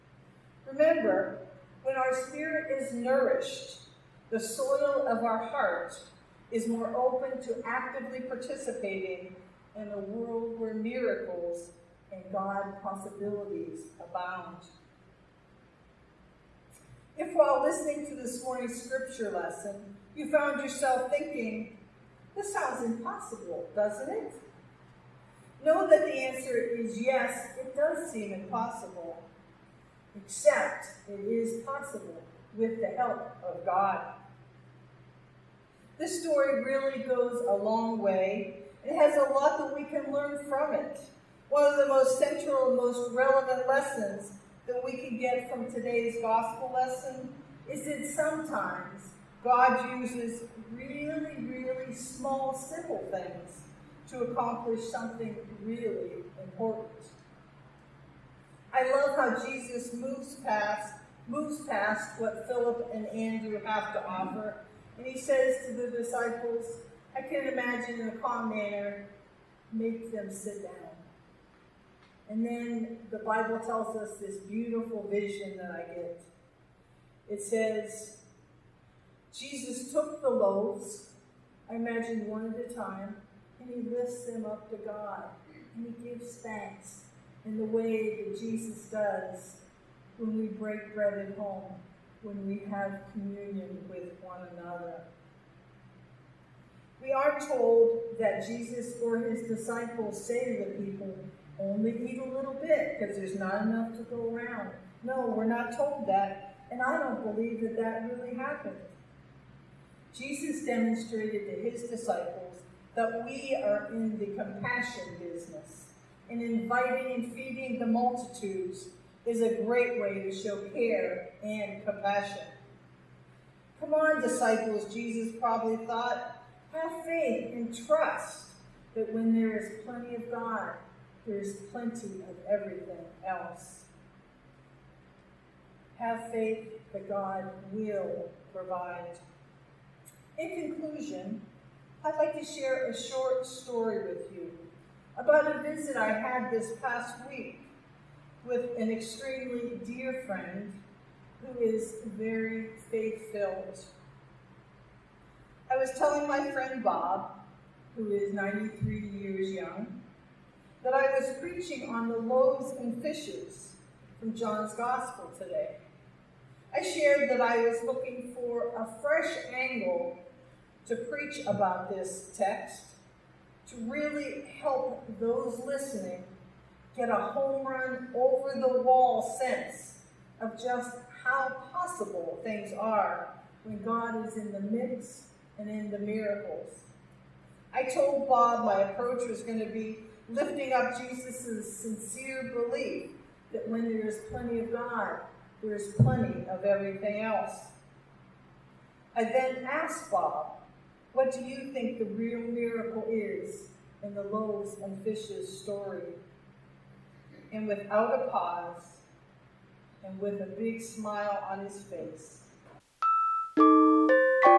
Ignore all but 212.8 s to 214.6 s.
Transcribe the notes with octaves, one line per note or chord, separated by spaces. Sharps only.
E6
D#4 A4 D6
C5 A6
F4 D5 G5 C#6 B6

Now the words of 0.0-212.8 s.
Remember, when our spirit is nourished, the soil of our heart is more open to actively participating in a world where miracles and God possibilities abound. If while listening to this morning's scripture lesson, you found yourself thinking, this sounds impossible, doesn't it? Know that the answer is yes, it does seem impossible, except it is possible with the help of God. This story really goes a long way. It has a lot that we can learn from it. One of the most central and most relevant lessons that we can get from today's gospel lesson is that sometimes God uses really, really small, simple things to accomplish something really important. I love how Jesus moves past moves past what Philip and Andrew have to offer, and he says to the disciples, I can imagine in a calm manner, make them sit down. And then the Bible tells us this beautiful vision that I get. It says, Jesus took the loaves, I imagine one at a time, and he lifts them up to God, and he gives thanks in the way that Jesus does when we break bread at home, when we have communion with one another. We are told that Jesus or his disciples say to the people, only eat a little bit because there's not enough to go around. No, we're not told that, and I don't believe that that really happened. Jesus demonstrated to his disciples that we are in the compassion business, in inviting and feeding the multitudes is a great way to show care and compassion. Come on, disciples, Jesus probably thought, have faith and trust that when there is plenty of God, there is plenty of everything else. Have faith that God will provide. In conclusion, I'd like to share a short story with you about a visit I had this past week with an extremely dear friend who is very faith filled. I was telling my friend Bob, who is 93 years young, that I was preaching on the loaves and fishes from John's Gospel today. I shared that I was looking for a fresh angle to preach about this text to really help those listening get a home run, over the wall sense of just how possible things are when God is in the midst and in the miracles. I told Bob my approach was going to be lifting up Jesus' sincere belief that when there is plenty of God, there is plenty of everything else. I then asked Bob, what do you think the real miracle is in the loaves and fishes story? And without a pause, and with a big smile on his face,